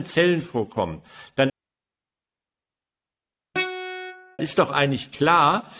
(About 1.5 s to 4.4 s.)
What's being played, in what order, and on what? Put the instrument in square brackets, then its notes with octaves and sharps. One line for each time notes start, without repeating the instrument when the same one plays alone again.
[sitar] F#4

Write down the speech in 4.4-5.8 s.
ist doch eigentlich klar,